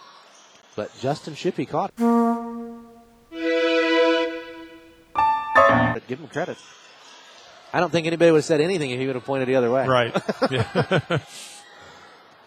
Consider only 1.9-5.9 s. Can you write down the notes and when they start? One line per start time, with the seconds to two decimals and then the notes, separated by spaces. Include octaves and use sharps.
1.98 A#3
3.30 E4 B4
5.15 A5 D6
5.56 C#5 E5 C6 C#6 D#6 A6
5.69 A#1 E2